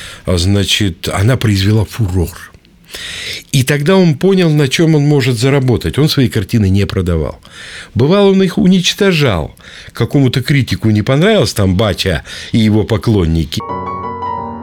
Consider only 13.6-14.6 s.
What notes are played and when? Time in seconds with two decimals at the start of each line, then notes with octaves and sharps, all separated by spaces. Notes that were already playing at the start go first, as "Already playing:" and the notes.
Already playing: D#2 A#3 A#5 C#6
13.69 F#2 B5
13.86 C#6
14.03 A#3 B5
14.22 B5
14.26 A#5
14.37 D#2